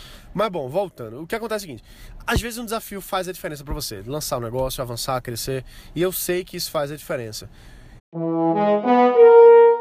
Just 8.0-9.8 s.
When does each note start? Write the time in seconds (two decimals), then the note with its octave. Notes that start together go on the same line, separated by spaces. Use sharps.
8.15 E3
8.54 G#3
8.84 B3
9.16 A#4